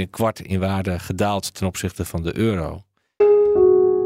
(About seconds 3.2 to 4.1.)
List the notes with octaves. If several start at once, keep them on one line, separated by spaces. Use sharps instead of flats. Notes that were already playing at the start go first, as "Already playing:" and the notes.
Already playing: G#4
F#4